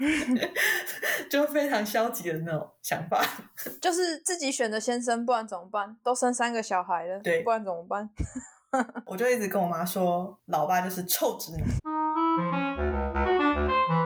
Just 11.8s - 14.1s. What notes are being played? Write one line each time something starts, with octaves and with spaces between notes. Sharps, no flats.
D#4
E4
F3
C#4
D2
C#2
C#2
F#4
D4
D2
C5
E3